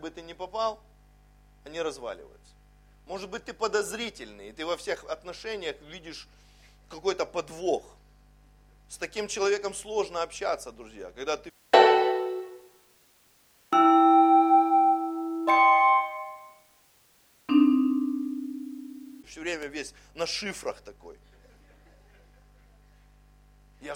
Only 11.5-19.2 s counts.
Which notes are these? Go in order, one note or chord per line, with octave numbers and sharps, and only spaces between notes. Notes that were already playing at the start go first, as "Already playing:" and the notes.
F#4 A4 B4 G5 A5
E4 G5 E6
D#5 G5 C6 C#7
C4 D4 D#4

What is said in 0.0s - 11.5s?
бы ты не попал, они разваливаются. Может быть, ты подозрительный, и ты во всех отношениях видишь какой-то подвох. С таким человеком сложно общаться, друзья, когда ты